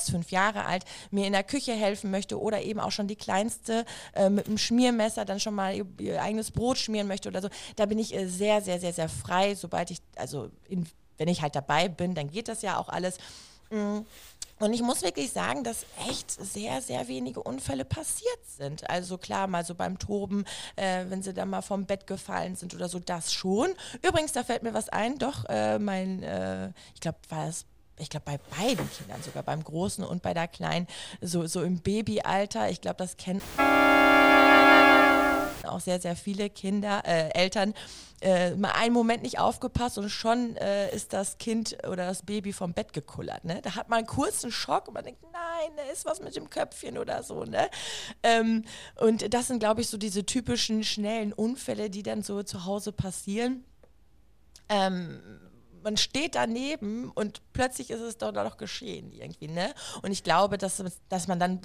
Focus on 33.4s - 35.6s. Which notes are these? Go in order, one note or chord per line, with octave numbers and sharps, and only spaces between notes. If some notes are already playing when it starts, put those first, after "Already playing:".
C#4 D#4 G4 D5 F5